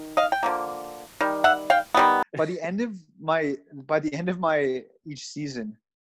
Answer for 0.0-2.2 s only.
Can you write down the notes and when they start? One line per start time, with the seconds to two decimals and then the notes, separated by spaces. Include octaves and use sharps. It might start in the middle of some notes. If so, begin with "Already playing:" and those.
Already playing: D#3
0.17 D#5 F5
0.32 G5
0.43 D3 F3 A#3
1.21 D#3 G3
1.44 E5 F#5
1.70 F5 G5
1.95 D#3 G3 B3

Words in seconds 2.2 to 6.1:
By the end of my by the end of my each season,